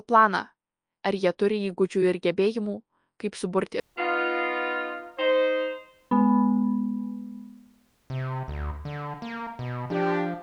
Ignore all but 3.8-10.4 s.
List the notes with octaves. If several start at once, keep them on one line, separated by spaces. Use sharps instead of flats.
B3 D#4 F4
D#4 C5
G#3 B3
C3
D2
D3
A#3
B2
F3 D4 G4